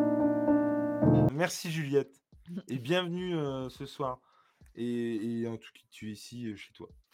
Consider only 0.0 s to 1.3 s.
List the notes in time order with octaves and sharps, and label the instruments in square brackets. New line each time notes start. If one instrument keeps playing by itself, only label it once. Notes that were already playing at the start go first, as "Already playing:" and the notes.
Already playing: [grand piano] A#2 D4 D#4
D4
D4
E1 D2 D3 F3 A3 D#4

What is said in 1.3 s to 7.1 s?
Merci Juliette. Et bienvenue euh, ce soir. Et, et en tout cas, tu es ici euh, chez toi.